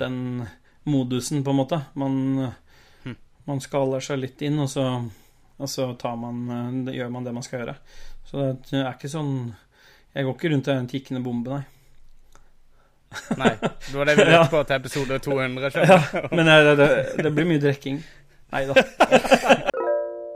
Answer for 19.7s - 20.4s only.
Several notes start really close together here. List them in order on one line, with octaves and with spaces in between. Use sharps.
C5 A#4 F4 F5 D5